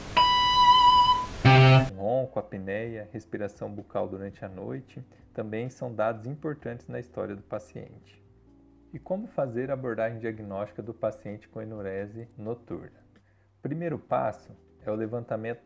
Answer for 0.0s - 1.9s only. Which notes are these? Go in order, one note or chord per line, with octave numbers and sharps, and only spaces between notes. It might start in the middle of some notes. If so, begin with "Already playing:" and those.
B5
C3